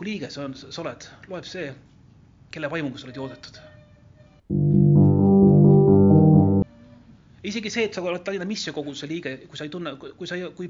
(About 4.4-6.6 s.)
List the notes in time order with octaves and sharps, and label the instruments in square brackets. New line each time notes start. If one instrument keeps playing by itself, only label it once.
[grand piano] G1
G1
G2
G3
G1
G3
G2
D#3
G2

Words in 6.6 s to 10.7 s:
isegi see, et sa oled Tallinna missionkoguduse liige, kui sa ei tunne, kui sa, kui